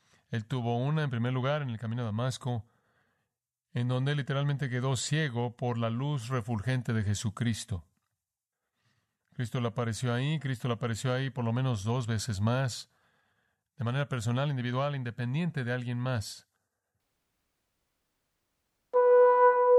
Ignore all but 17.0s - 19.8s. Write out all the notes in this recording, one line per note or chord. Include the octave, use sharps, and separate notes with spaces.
B4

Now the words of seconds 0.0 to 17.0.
Él tuvo una en primer lugar en el camino a Damasco, en donde literalmente quedó ciego por la luz refulgente de Jesucristo. Cristo le apareció ahí, Cristo le apareció ahí por lo menos dos veces más, de manera personal, individual, independiente de alguien más.